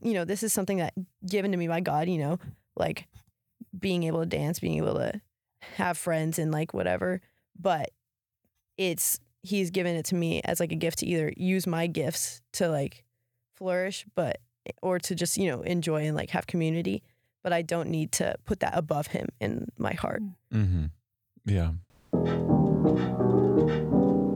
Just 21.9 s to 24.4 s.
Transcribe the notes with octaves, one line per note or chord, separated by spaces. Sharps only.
E1 G#4
D#2 C#3 G3
B1 A#4
B2 G3 G4
G4
G#4
D#2 A#4
C#3 G3 B3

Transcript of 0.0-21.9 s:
you know, this is something that given to me by God, you know, like being able to dance, being able to have friends and like whatever. But it's he's given it to me as like a gift to either use my gifts to like flourish, but or to just, you know, enjoy and like have community. But I don't need to put that above him in my heart. Mm-hmm. Yeah,